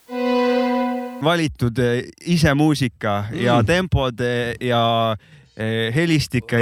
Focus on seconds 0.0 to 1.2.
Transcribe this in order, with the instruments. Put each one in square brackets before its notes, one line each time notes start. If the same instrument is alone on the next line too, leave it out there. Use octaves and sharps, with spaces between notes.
[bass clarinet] B3 [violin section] B4 C5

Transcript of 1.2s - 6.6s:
valitud ise muusika mm. ja tempod ja helistike